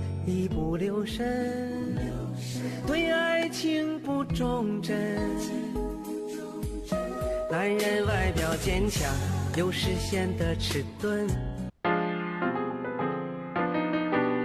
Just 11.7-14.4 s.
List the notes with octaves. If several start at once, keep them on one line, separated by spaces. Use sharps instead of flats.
F3 G#3 D4 F4
B2 G3 C4 F4
G#4
G#4
B4
D3 F3 C4 G#4
F3 B3 D4 F4
D#4
D#4
B2 B3 D4 G4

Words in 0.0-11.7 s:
一不留神，对爱情不忠贞。男人外表坚强，有时显得迟钝，